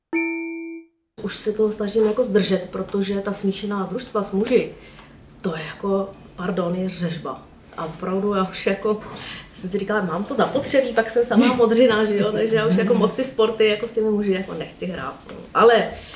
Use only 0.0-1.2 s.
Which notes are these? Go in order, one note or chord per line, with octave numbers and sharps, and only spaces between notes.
E4 C#7 D7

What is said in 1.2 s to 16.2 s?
už se toho snažím jako zdržet, protože ta smíšená družstva s muži, to je jako, pardon, je řežba. A opravdu já už jako, jsem si říkala, mám to zapotřebí, pak jsem sama modřina, že jo, takže já už jako moc ty sporty jako s těmi muži jako nechci hrát. No. Ale